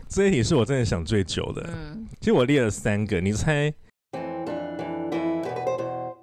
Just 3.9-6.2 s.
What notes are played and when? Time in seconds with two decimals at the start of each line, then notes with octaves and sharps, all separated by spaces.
4.13 F2 E3 C4
4.46 F2 E3 D4
4.79 F2 E3
5.12 F2 E3 E4
5.45 E2 B4
5.49 B2
5.56 B4
5.67 C5
5.78 E2 B2 C5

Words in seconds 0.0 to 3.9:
这一题是我真的想最久的。嗯，其实我列了三个，你猜